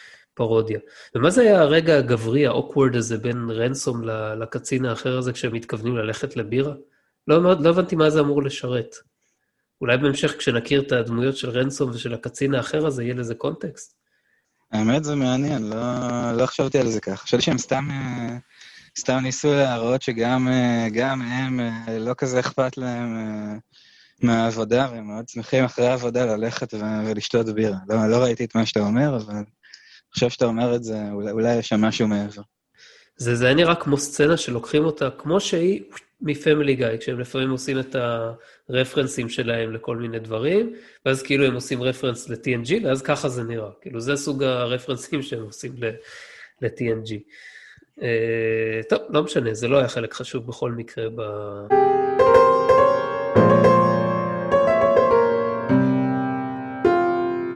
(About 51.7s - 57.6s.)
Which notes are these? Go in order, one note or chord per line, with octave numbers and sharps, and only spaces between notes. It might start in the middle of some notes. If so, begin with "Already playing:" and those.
Already playing: C3 G4 G#4
C5
A#4
C5
C5
C#5
A#2 F3 G#3 C5
C#5
C5
C#5
E5
C#5
C5
A#4
C3 G3
F4